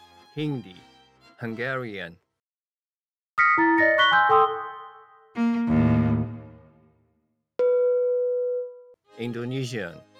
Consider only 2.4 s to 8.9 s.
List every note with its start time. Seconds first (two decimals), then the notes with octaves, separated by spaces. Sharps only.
3.38 D#6 F6 A#6 B6 C#7
3.58 E4 A#5 A6
3.77 D5 D#5 A6 A#6 C#7
3.98 B5 C#6 F#6 A#6 B6 G7
4.11 G#5 C6 E6 G6
4.29 A4 G5 C6 D#6 E6
5.36 A#3
5.67 D#2 A2
7.59 B4